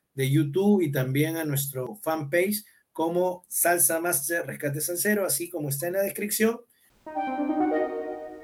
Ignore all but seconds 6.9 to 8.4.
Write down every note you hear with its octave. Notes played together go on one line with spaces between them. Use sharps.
D#4
D4 G5
C4
D4
D#4
F#4 F#5
A#4 D#5